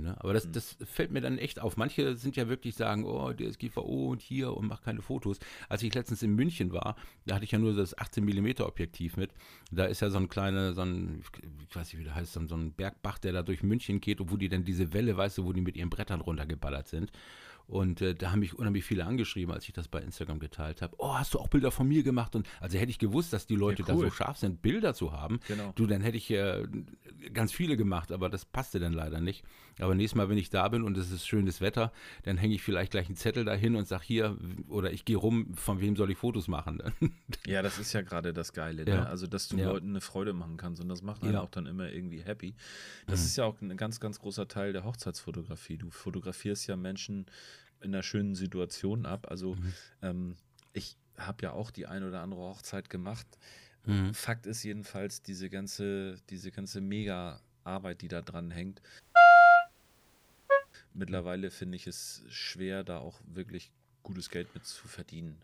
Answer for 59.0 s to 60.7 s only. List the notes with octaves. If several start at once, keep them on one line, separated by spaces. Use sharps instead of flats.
F5
C#5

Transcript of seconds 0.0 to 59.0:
Ne? Aber das, mhm. das fällt mir dann echt auf. Manche sind ja wirklich sagen, oh, DSGVO und hier und mach keine Fotos. Als ich letztens in München war, da hatte ich ja nur das 18 mm Objektiv mit. Da ist ja so ein kleiner, so ein, ich weiß nicht, wie der heißt, so ein Bergbach, der da durch München geht und wo die dann diese Welle, weißt du, wo die mit ihren Brettern runtergeballert sind. Und äh, da haben mich unheimlich viele angeschrieben, als ich das bei Instagram geteilt habe. Oh, hast du auch Bilder von mir gemacht? Und also hätte ich gewusst, dass die Leute ja, cool. da so scharf sind, Bilder zu haben. Genau. Du, dann hätte ich äh, ganz viele gemacht, aber das passte dann leider nicht. Aber nächstes Mal, wenn ich da bin und es ist schönes Wetter, dann hänge ich vielleicht gleich einen Zettel dahin und sage hier, oder ich gehe rum, von wem soll ich Fotos machen? ja, das ist ja gerade das Geile, ne? ja. also dass du ja. Leuten eine Freude machen kannst und das macht einen auch dann immer irgendwie happy. Das mhm. ist ja auch ein ganz, ganz großer Teil der Hochzeitsfotografie. Du fotografierst ja Menschen in einer schönen Situation ab. Also mhm. ähm, ich habe ja auch die ein oder andere Hochzeit gemacht. Mhm. Fakt ist jedenfalls, diese ganze, diese ganze mega Arbeit, die da dran hängt,